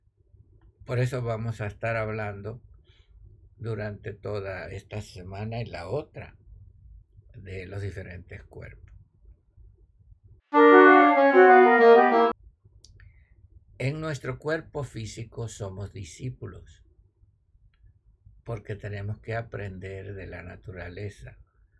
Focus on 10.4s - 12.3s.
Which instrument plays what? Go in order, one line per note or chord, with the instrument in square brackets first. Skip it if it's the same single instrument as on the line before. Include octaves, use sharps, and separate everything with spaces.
[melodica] D4 [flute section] A#4
[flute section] F#4
F5
C#5
[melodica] C#4 [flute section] C#5
[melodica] C4 [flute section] F#4
[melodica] B3 [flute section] F5
[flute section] A#4
[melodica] A#3 [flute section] D#5
[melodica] B3 [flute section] G4
[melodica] A#3 [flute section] E4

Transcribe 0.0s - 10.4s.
Por eso vamos a estar hablando durante toda esta semana y la otra de los diferentes cuerpos.